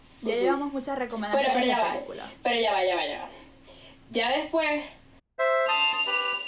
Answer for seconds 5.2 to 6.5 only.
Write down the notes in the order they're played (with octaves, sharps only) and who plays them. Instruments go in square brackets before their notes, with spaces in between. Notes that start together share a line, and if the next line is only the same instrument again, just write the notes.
[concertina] C5 E5
[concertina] A5 C6 D#6 [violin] F7
[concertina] G4 B4 B5